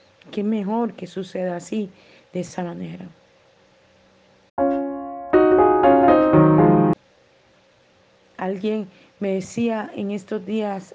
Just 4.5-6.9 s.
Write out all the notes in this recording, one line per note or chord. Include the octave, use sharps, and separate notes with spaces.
C#4 F4
D#4 F#4
F#4
F4 G#4
C#4 F4
F4
C4 D#4
D#3 F#3
F3 G#3